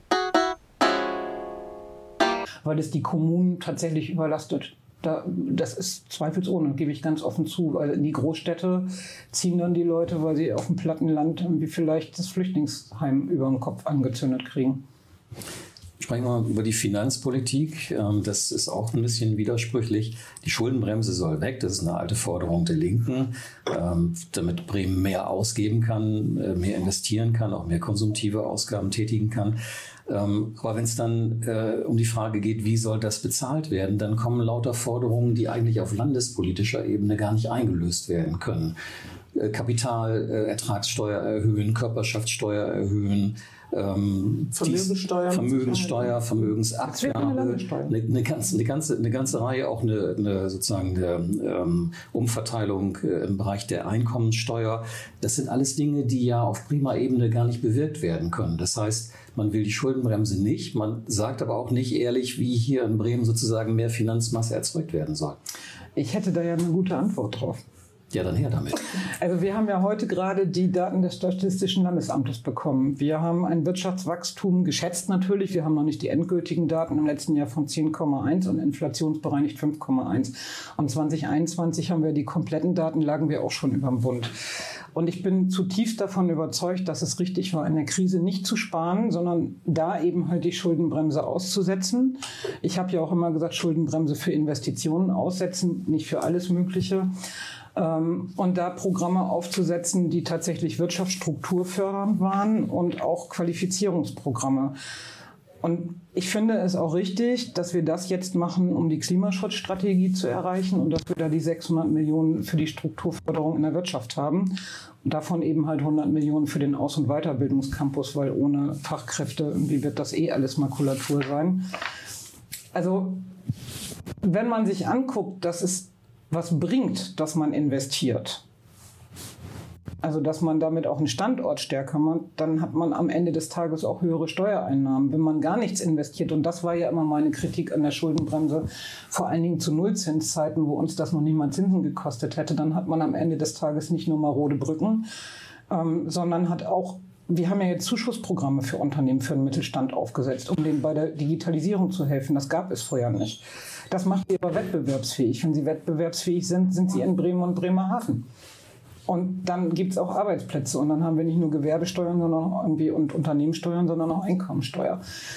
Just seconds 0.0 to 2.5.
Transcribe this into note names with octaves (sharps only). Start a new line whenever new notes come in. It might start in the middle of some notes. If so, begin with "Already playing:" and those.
F#4 G#4
E4 F#4
F3 G#3 C#4 E4 F#4
E3 G3 A#3 F4 G4